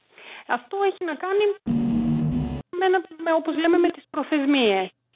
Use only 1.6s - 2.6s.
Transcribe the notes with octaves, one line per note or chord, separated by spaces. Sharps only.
D3 G3 A#3
G1 D3 D#3 A#3
C#2 B3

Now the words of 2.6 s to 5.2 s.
με, με όπως λέμε με τις προθεσμίες.